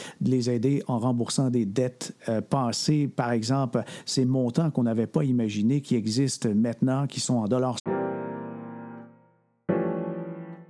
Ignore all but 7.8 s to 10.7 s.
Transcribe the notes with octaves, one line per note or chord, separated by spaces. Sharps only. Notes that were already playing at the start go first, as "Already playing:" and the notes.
A#2 E3 G3 A#3 C4
E3 F3 G3 A3 C#4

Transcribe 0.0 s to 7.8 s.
de les aider en remboursant des dettes euh, passées. Par exemple, ces montants qu'on n'avait pas imaginés qui existent maintenant, qui sont en dollars